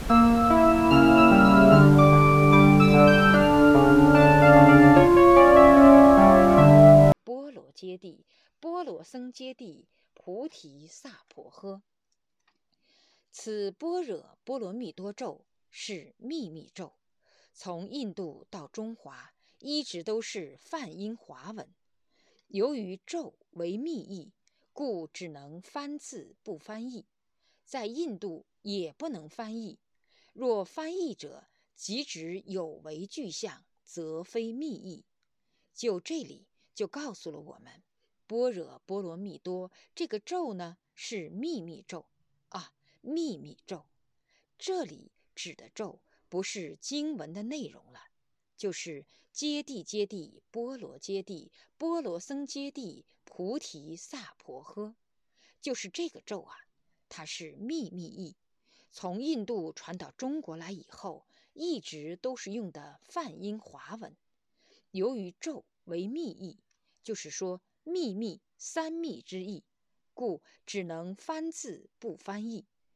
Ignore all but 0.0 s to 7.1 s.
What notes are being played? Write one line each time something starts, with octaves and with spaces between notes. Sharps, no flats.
A#3 E6
E4
C#3 F6
E6
G3
E6
D3 F6
D6
D3
G3 D6
E6
D3
G6
D4 F6
C#3
D4 A5
F5
C#3
D5
F4 C#5
C#5
C#4 D5
E5
C#4
G3
D3 E5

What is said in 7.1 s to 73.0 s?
波罗揭谛，波罗僧揭谛，菩提萨婆诃。此般若波罗蜜多咒是秘密咒，从印度到中华一直都是梵音华文。由于咒为密意，故只能翻字不翻译，在印度也不能翻译。若翻译者，即指有为具象，则非密意。就这里。就告诉了我们，般若波罗蜜多这个咒呢是秘密咒啊，秘密咒。这里指的咒不是经文的内容了，就是揭谛揭谛，波罗揭谛，波罗僧揭谛，菩提萨婆诃，就是这个咒啊，它是秘密意，从印度传到中国来以后，一直都是用的梵音华文。由于咒。为密意，就是说秘密三密之意，故只能翻字不翻译，